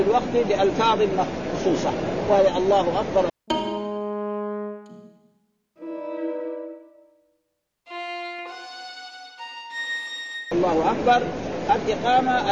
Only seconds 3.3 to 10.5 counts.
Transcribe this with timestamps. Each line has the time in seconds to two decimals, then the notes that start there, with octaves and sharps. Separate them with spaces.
3.50 G#3 D#4
5.80 D#4 E4 B4 D5
7.89 F4
8.49 F#5
9.39 A#5
9.72 A#6